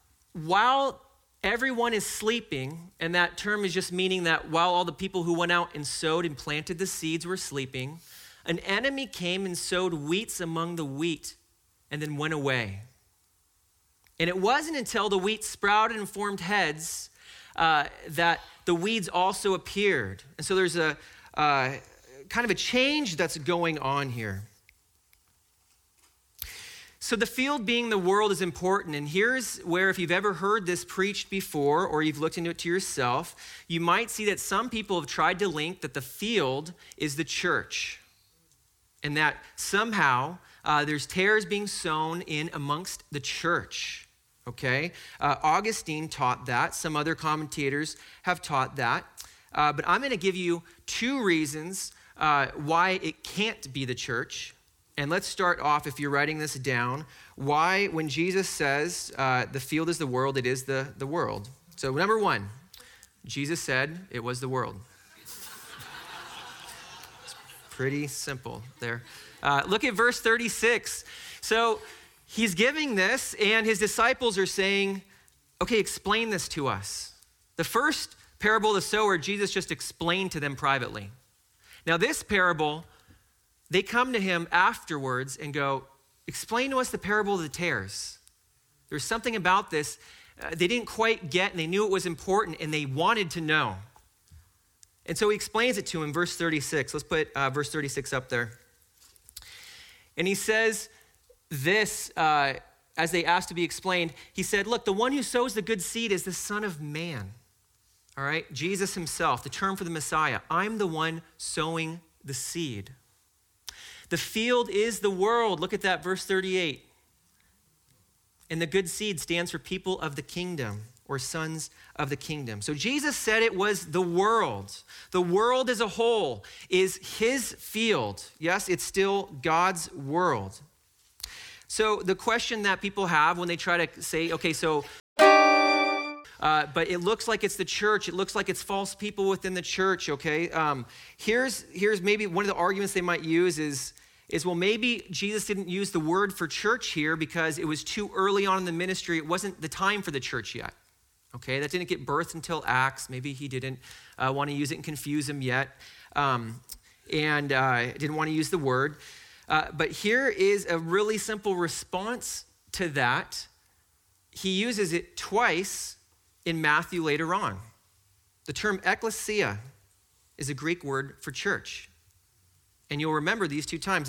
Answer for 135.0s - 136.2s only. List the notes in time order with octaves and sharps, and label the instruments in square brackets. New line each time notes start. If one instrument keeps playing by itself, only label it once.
[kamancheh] D4 D6 [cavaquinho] D#4 G4 C#5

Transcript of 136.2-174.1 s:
uh, but it looks like it's the church. It looks like it's false people within the church. Okay, um, here's here's maybe one of the arguments they might use is is well, maybe Jesus didn't use the word for church here because it was too early on in the ministry. It wasn't the time for the church yet. Okay, that didn't get birthed until Acts. Maybe he didn't uh, want to use it and confuse him yet, um, and uh, didn't want to use the word. Uh, but here is a really simple response to that. He uses it twice in Matthew later on. The term ecclesia is a Greek word for church. And you'll remember these two times.